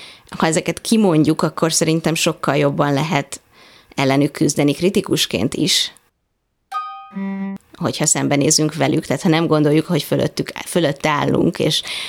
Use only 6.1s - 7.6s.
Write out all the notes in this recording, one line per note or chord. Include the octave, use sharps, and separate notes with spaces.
G5 D#6
G3